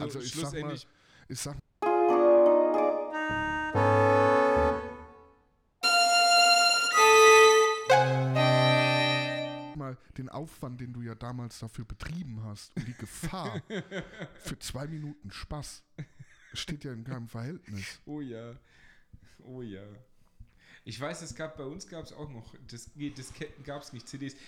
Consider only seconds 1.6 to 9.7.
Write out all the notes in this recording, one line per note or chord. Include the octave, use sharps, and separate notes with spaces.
F4 G#4
B3 D4 A#5 C#6
D#4
G#4 D5 D6
D#4
D1
G#2 B3 C#4 A4
D#2
F5 F6
A4 A5 D#6 B6
C3 C5 F#5 G#5
D4 D#5 G5